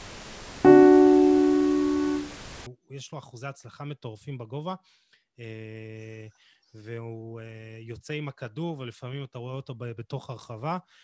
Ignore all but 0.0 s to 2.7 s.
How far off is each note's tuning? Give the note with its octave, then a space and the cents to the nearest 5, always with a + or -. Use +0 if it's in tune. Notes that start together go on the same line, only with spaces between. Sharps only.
D4 +0 F#4 +0